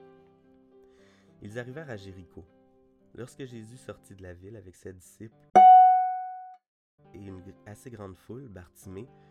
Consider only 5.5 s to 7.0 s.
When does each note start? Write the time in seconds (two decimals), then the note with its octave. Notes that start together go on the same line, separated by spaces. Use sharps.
5.56 F#5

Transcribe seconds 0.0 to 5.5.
Ils arrivèrent à Jéricho. Lorsque Jésus sortit de la ville avec ses disciples